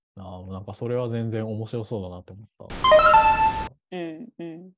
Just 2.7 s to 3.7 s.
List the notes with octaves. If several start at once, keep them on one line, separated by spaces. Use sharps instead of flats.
C6
D#5
E6
F6
A5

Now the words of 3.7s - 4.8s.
た。うんうん。